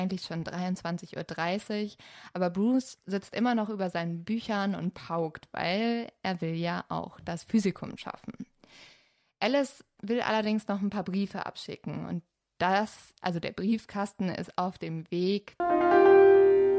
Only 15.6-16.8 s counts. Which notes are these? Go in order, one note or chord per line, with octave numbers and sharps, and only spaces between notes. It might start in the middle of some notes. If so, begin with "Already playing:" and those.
Already playing: F4
D#4
F4
G4
G4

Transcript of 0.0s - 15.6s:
eigentlich schon 23.30 Uhr, aber Bruce sitzt immer noch über seinen Büchern und paukt, weil er will ja auch das Physikum schaffen. Alice will allerdings noch ein paar Briefe abschicken und das, also der Briefkasten ist auf dem Weg